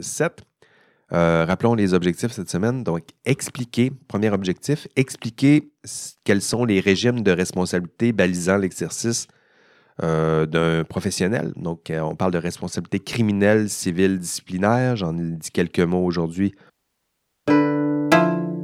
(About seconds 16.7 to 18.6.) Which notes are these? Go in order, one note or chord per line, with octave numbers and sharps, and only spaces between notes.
D3 B4
F3 E4